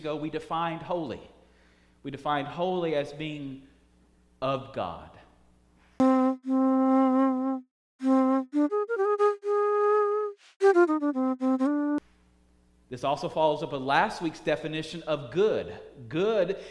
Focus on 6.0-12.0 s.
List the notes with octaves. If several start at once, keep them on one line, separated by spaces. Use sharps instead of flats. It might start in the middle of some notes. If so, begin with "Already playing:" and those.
Already playing: C4
C4
C4
D4
G#4
A#4
G4
G#4
G#4
G#4
G4
F4
D#4
D4
C4
C4
C4
D4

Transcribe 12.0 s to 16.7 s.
This also follows up with last week's definition of good. Good